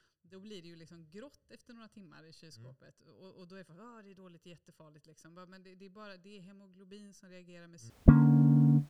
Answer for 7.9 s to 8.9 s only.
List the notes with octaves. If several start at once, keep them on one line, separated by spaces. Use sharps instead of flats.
D3 A#3 C#4